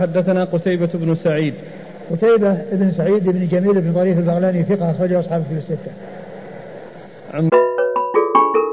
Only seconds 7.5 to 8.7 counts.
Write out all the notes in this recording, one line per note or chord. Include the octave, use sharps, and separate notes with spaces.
F#4 B4 D#5 E5 B5
B4 C#5
B5
E4 F4 G#4 A4 D5
D4 G4 G#5 B5 C#6
E4 A4 A#4